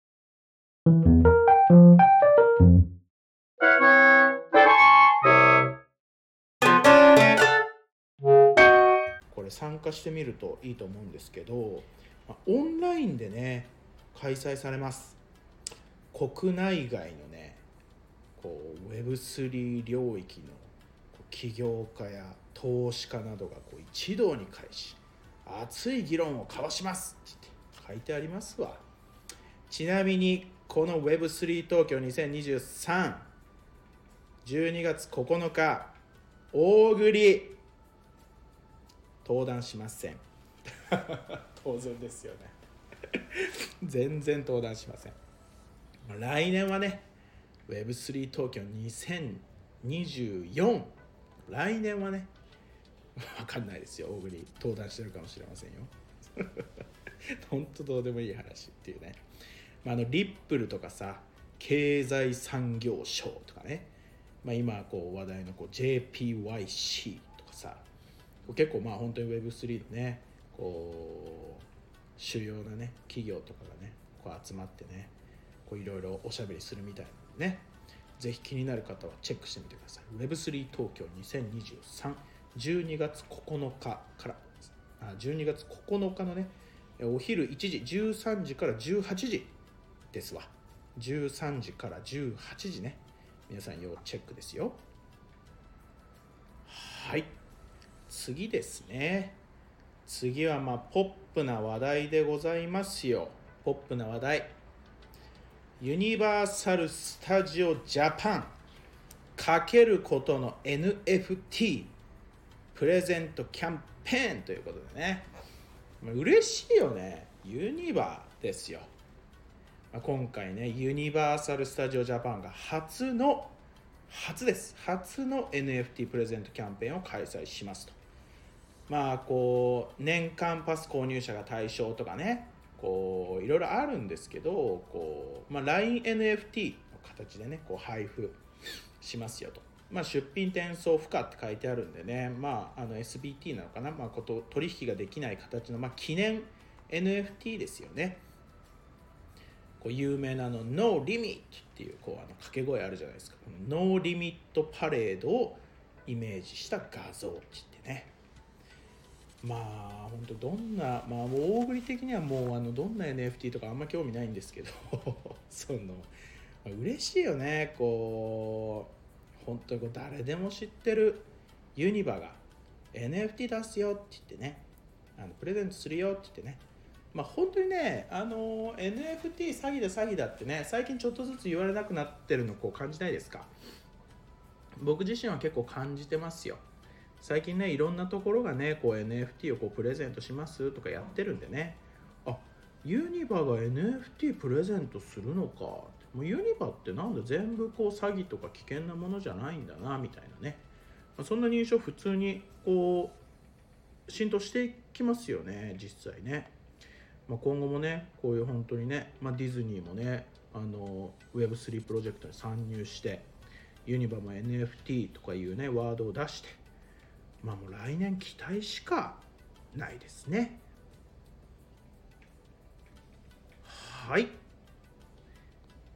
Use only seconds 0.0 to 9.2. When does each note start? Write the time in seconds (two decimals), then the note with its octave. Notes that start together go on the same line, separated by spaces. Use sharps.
0.86 E3
1.06 E2
1.25 A#4
1.48 G5
1.70 F3
1.99 G5
2.22 D5
2.38 A#4
2.60 F2
3.60 E4 B4 C#5 F5 F#5
3.80 E3 C4 B4 C#5
4.53 D4 E4 A4 C5 G5
4.66 G#5 A5 C6 C#6
5.24 C2 C3 C#5 E5 D#6
6.62 F3 A3 B3
6.84 C#4 D4 F4
7.17 A3 C#4
7.37 A4 F5 F#5
8.21 C#3
8.57 F#4 D#5 G6 C#7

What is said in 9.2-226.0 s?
これ参加してみるといいと思うんですけど、オンラインでね開催されます。国内外のね こう Web3 領域の 起業家や投資家などがこう一堂に会し熱い議論を交わします。って書いてありますわ。ちなみにこの Web3 東京2023 12月9日 大栗登壇しません。当然ですよね。全然登壇しません。来年はね Web3 東京 2024来年はね分かんないですよ。大栗登壇してるかもしれませんよ。本当どうでもいい話っていうね、まあ、あのリップルとかさ経済産業省とかね、まあ、今こう話題のこう JPYC とかさ 結構まあ本当に Web3 のね こう主要なね企業とかがねこう集まってねいろいろおしゃべりするみたいなのねぜひ気になる方はチェックしてみてください。Web3 東京202312月9日から あ12月9日のね お昼1時13時から18時 ですわ。13時から18時ね。皆さん要チェックですよ。はい。次ですね。次はまあポップな話題でございますよ。ポップな話題。ユニバーサル・スタジオ・ジャパン。かけることの NFT プレゼントキャンペーンということでね。嬉しいよね。ユニバーですよ。今回ねユニバーサル・スタジオ・ジャパンが初の初です。初の NFT プレゼントキャンペーンを開催しますと。まあこう年間パス購入者が対象とかね こういろいろあるんですけどこう、まあ、LINENFT の形でねこう配布 しますよと、まあ、出品転送不可って書いてあるんでね、まあ、あの SBT なのかな、まあ、こと取引ができない形の、まあ、記念 NFT ですよね。こう有名なの No Limit っ ていうこうあの掛け声あるじゃないですか。この No Limit パレードを イメージした画像って言ってね。まあ本当どんなまあ大栗的にはもうあのどんな NFT とかあんま興味ないんですけど その嬉しいよねこう本当にこう誰でも知ってるユニバが NFT 出すよって言ってね あのプレゼントするよって言ってね まあ本当にねあの NFT 詐欺だ詐欺だってね最近ちょっとずつ言われなくなってるのこう感じないですか？僕自身は結構感じてますよ。最近ねいろんなところがねこう NFT をこうプレゼントしますとかやってるんでね。あ ユニバが NFT プレゼントするのか。もうユニバってなんだ全部こう詐欺とか危険なものじゃないんだなみたいなね、まあ、そんな認証普通にこう浸透していきますよね実際ね、まあ、今後もねこういう本当にね、まあ、ディズニーもねあの Web3 プロジェクトに参入して ユニバも NFT とかいうねワードを出して まあもう来年期待しかないですね。はい。